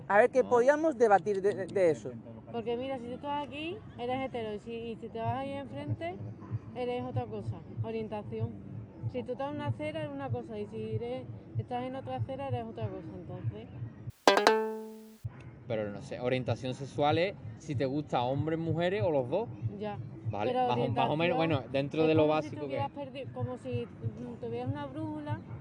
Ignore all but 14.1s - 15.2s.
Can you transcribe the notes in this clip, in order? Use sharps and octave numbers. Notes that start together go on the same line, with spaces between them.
G3
G#3
A3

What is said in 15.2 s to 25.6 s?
Pero no sé, orientación sexual es si te gusta hombres, mujeres o los dos. ya. Vale, Pero más, o- más o menos, bueno, dentro de lo básico si que como si tuvieras una brújula